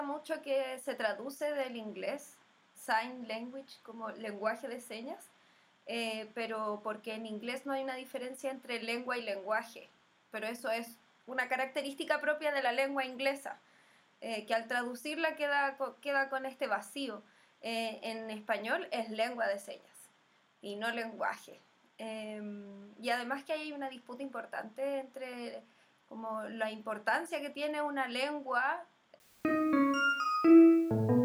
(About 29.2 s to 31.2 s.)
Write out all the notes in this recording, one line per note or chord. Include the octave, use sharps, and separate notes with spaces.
D#4
C#4
F6
D#6
E4
A2
B2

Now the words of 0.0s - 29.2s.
mucho que se traduce del inglés, sign language, como lenguaje de señas, eh, pero porque en inglés no hay una diferencia entre lengua y lenguaje, pero eso es una característica propia de la lengua inglesa, eh, que al traducirla queda, queda con este vacío. Eh, en español es lengua de señas y no lenguaje. Em, y además que hay una disputa importante entre como la importancia que tiene una lengua,